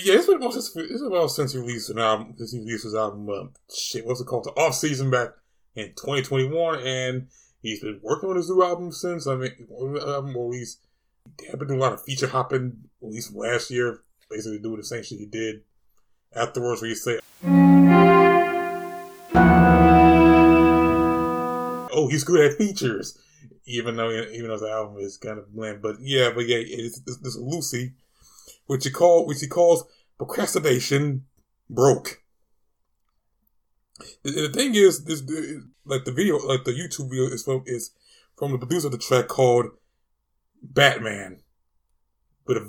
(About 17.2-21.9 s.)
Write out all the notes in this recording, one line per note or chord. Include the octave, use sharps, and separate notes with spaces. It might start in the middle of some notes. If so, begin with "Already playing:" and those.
F3 C#4
F4 G4
D#2 E3 F3 A#3 B3 E4 F#5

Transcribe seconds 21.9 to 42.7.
"Oh, he's good at features," even though even though the album is kind of bland. But yeah, but yeah, it's this, this loosie, which he call which he calls procrastination broke. The, the thing is, this like the video, like the YouTube video is from is from the producer of the track called Batman with a